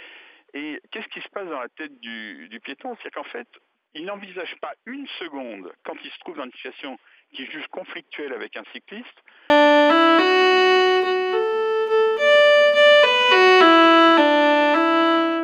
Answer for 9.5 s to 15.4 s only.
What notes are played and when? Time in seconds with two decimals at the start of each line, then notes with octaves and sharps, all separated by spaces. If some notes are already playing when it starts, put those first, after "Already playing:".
Already playing: D4
9.90 E4
10.19 F#4
11.04 F#4
11.33 A4
11.89 A4
12.18 D5
12.75 D5
13.03 B4
13.32 F#4
13.60 E4
14.17 D4
14.74 E4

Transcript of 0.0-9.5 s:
Et qu'est-ce qui se passe dans la tête du, du piéton? C'est qu'en fait il n'envisage pas une seconde quand il se trouve dans une situation qui juste conflictuelle avec un cycliste